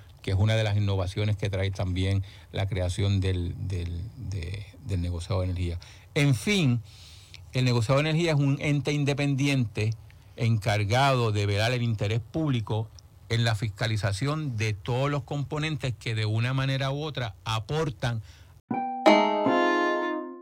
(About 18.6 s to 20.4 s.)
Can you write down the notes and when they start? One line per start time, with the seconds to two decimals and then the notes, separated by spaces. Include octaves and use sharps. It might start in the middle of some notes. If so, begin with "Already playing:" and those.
18.71 B3 G5
19.06 G#3 A3 D#4
19.46 C4 F4